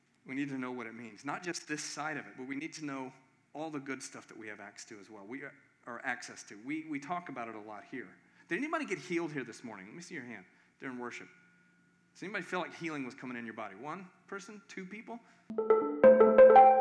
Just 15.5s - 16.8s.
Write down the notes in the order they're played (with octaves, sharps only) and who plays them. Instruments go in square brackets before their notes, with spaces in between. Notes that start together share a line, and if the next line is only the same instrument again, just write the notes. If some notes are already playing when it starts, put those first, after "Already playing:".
Already playing: [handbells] A3
A4
A4
D4
A3 C5
A4
A3
C5
A4
G5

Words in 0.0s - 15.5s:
We need to know what it means. Not just this side of it, but we need to know all the good stuff that we have access to as well. We are access to. We, we talk about it a lot here. Did anybody get healed here this morning? Let me see your hand during worship. Does anybody feel like healing was coming in your body? One person? Two people?